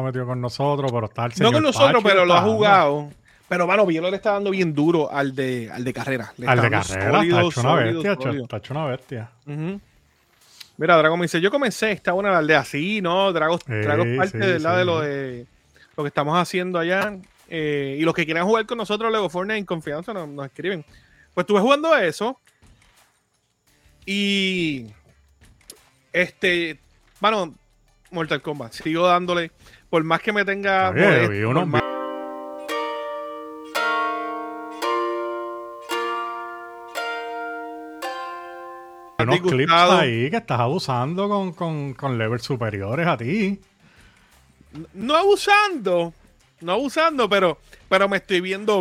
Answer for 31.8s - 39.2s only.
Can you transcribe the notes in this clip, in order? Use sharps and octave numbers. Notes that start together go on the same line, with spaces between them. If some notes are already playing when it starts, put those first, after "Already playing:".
Already playing: C4 D#4 G4 D5
D#4 A#4 D5
A3 D#4 A#4 F5
F4 A#4 D5
A#3 F4 A#4
D#4 A#4 F5
F4 C5 G5